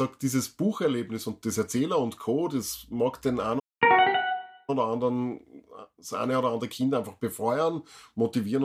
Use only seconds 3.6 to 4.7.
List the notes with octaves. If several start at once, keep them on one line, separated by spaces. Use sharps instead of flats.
A#4
F#4
F#5
G4
F#5